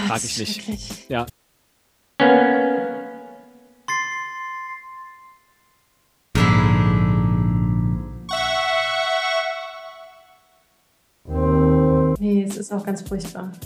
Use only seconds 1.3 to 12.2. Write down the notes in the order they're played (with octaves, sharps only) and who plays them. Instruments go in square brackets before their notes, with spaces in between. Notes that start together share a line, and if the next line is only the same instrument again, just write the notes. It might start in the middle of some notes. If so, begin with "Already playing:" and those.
[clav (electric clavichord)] A#3 B3 C#4
[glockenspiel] C6 A6 C7
[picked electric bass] A#1 [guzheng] G#2 D3 E4
[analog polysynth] E5 F#5 C#6
[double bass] D#2 C4